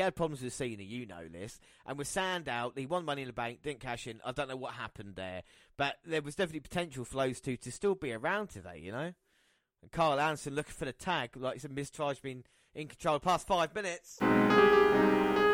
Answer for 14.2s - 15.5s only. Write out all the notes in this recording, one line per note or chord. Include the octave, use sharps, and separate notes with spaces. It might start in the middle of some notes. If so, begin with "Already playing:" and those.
Already playing: B1 B2 G#3 C4 D#4 B4
C2 G#4
G4
G4
C3 G3 C4 D#4
G#4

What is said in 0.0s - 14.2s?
had problems with Cena, you know this. And with Sandow, he won Money in the Bank, didn't cash in. I don't know what happened there, but there was definitely potential for those two to still be around today, you know. And Karl Anderson looking for the tag, like you said, Miz Tri's been in control the past five minutes.